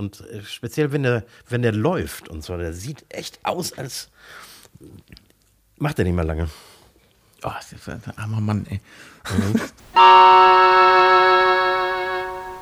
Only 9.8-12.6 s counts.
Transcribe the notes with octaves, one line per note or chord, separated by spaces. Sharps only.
F#4 C#5 A#5 C6 D6 E6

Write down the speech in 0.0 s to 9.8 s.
Und äh, speziell, wenn der, wenn der läuft und so, der sieht echt aus, als macht er nicht mehr lange. Oh, das ist ein armer Mann, ey.